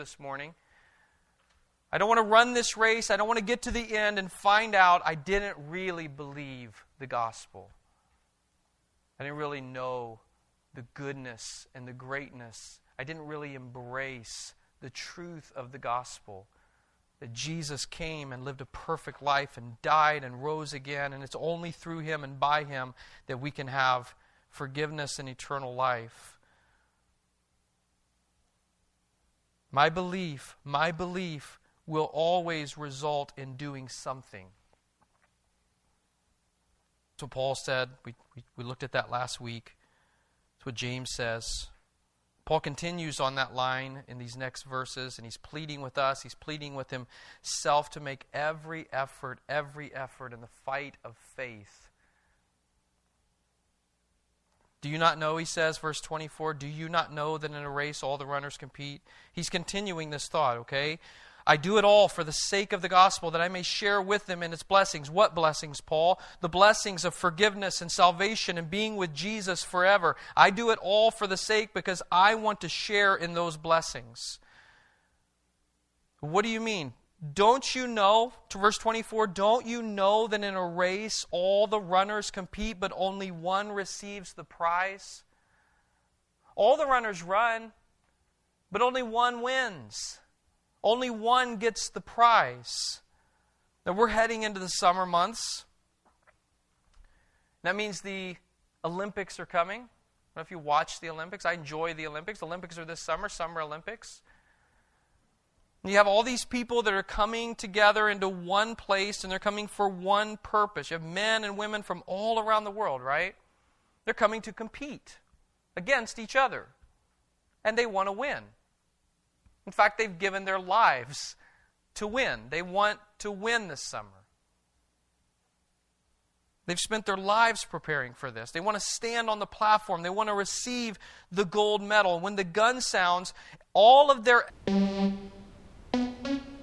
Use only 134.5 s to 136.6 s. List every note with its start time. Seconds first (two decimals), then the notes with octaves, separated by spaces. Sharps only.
134.67 G3
135.94 B3
136.25 C#4